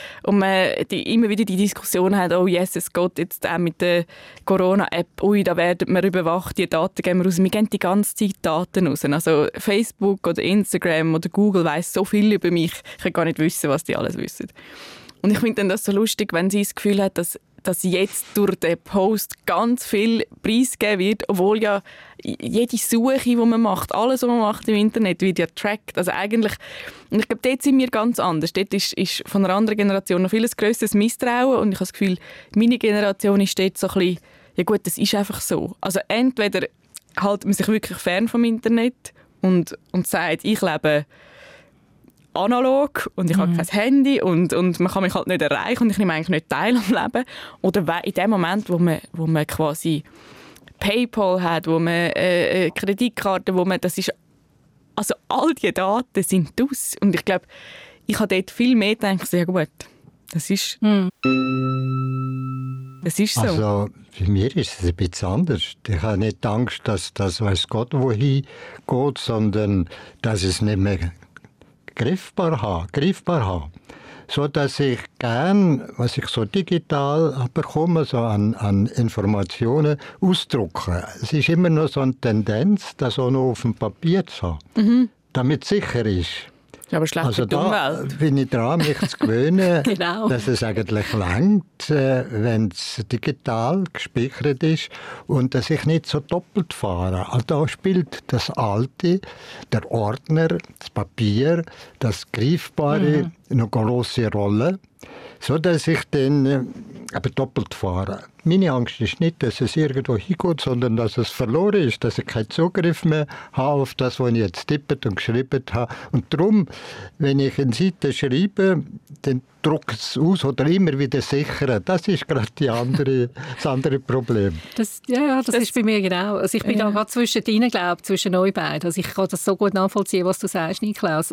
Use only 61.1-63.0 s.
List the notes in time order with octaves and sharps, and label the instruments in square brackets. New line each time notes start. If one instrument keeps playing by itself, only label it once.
[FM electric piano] C3 E6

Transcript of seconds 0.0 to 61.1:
und man die, immer wieder die Diskussion hat, oh yes, es geht jetzt auch mit der Corona-App, ui, da werden wir überwacht, die Daten geben wir raus. Wir geben die ganze Zeit Daten raus. Also Facebook oder Instagram oder Google weiß so viel über mich, ich kann gar nicht wissen, was die alles wissen. Und ich finde dann das so lustig, wenn sie das Gefühl hat, dass dass jetzt durch den Post ganz viel preisgegeben wird, obwohl ja jede Suche, die man macht, alles, was man macht im Internet, wird ja tracked. Also eigentlich, ich glaube, dort sind wir ganz anders. Dort ist, ist von einer anderen Generation noch vieles grösseres Misstrauen und ich habe das Gefühl, meine Generation ist dort so ein bisschen, ja gut, das ist einfach so. Also entweder hält man sich wirklich fern vom Internet und, und sagt, ich lebe analog und ich mhm. habe kein Handy und, und man kann mich halt nicht erreichen und ich nehme eigentlich nicht teil am Leben. Oder in dem Moment, wo man, wo man quasi Paypal hat, wo man äh, äh Kreditkarte, wo man, das ist, also all diese Daten sind aus und ich glaube, ich habe dort viel mehr gedacht, sehr gut, das ist, mhm.